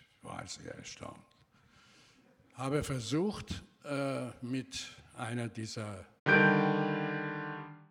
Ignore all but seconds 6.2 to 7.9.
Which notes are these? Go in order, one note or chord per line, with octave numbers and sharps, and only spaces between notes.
D3 D#3 G3 G6 D7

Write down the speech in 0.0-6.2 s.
war sehr erstaunt. Habe versucht, äh, mit einer dieser